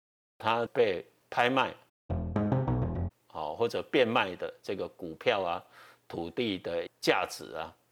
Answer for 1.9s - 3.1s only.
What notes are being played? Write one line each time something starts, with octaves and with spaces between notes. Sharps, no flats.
E1
G#2
C3
B1
E1
F1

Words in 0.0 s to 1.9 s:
它被。拍卖